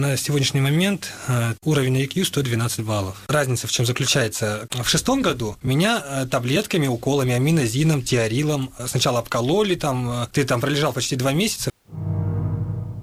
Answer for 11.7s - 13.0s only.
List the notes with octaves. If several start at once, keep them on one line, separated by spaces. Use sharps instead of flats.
A1 G2 B2 D#3 E3